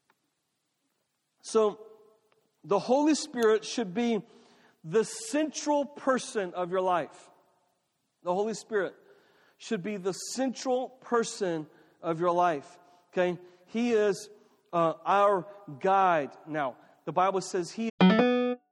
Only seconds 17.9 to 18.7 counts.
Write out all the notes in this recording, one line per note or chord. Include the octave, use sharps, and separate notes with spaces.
F#3
A3
B3